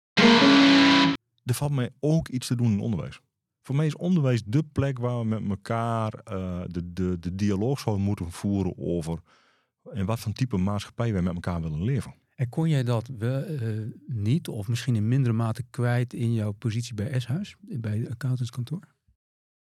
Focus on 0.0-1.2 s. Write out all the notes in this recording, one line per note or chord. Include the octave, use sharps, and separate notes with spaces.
G2 E3 G#3 A#3
C#4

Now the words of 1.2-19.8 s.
Er valt mij ook iets te doen in onderwijs. Voor mij is onderwijs de plek waar we met elkaar eh, de, de, de dialoog zouden moeten voeren over en wat voor type maatschappij wij met elkaar willen leven. En kon jij dat wel, eh, niet, of misschien in mindere mate kwijt in jouw positie bij S-huis, bij het accountantskantoor?